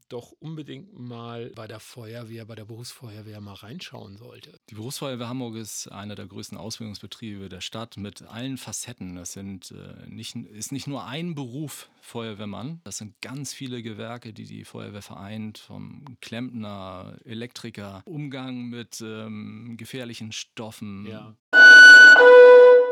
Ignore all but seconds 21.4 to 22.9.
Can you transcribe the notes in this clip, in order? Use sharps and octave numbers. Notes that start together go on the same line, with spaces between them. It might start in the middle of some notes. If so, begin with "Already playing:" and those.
F#6
B4